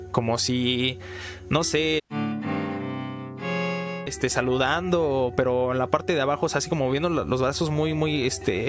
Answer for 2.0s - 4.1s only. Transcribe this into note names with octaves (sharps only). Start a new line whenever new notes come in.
A2 D3 A3
G2 D#3 C4
C3
F3 G#4 C#5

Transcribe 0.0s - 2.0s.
Como si, no sé,